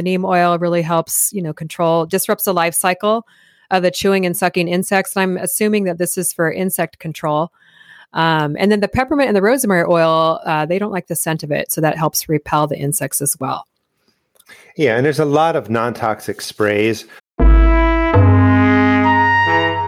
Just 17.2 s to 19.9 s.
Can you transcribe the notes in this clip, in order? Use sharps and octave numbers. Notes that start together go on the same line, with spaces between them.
G#1 E4
G2 G#3 C4 G#4
A#5
E3 G#4